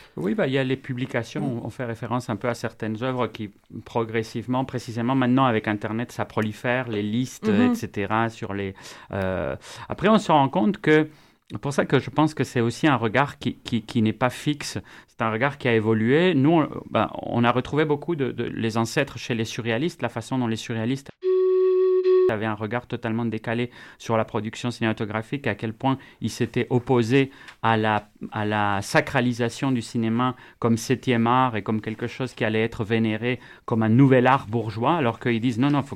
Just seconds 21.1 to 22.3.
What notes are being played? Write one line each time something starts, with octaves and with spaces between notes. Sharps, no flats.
F#4
F#4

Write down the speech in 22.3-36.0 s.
avaient un regard totalement décalé sur la production cinématographique, à quel point ils s'étaient opposés à la, à la sacralisation du cinéma comme septième art et comme quelque chose qui allait être vénéré comme un nouvel art bourgeois, alors qu'ils disent non, non, il faut